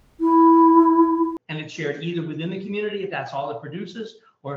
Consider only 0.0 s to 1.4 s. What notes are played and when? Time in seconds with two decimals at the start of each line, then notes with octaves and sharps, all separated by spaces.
0.21 E4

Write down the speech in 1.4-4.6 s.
And it's shared either within the community, if that's all it produces, or